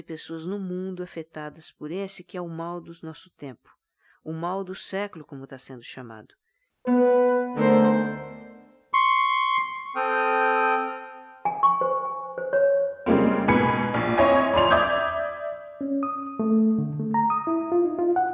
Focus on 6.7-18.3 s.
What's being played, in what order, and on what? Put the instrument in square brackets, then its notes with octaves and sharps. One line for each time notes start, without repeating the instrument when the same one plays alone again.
[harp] B3 [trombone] B4
[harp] D2 A3 D#4 [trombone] D3 [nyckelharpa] A#4 C5
[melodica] C6 C#6
[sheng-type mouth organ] C4 A4 G5 D#6 F6
[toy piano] G#5
C#6
C5
G#5
C5
C#5
[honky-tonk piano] C#3 G3 G#3 A#3 C4
G#2 B2 B4 G#5 C#7
A#1
C4 E4 C#5 D#5 G#5
F2 D5 C6 F7
D5 E5 D6 D#6 G6 G#6
[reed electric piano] C#4
D#6
A3
D3
A3
A#5
D#6
E4
F4
D#4
F4
F#5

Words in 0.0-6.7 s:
pessoas no mundo afetadas por esse que é o mal do nosso tempo, o mal do século, como está sendo chamado.